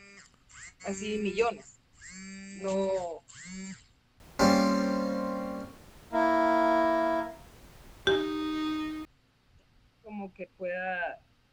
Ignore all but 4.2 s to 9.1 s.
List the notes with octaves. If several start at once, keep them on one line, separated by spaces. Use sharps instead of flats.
G3 A#3 C4 C#4 F4
A#3 E4
D#4 G4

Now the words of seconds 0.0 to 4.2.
Así, millones. No,